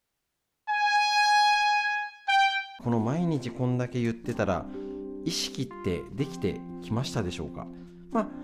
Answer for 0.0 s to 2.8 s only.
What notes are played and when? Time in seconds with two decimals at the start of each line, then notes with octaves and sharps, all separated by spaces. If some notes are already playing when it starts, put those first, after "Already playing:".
0.69 G#5
2.28 G5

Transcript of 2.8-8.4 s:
この毎日こんだけ言ってたら意識ってできてきましたでしょうか？まあ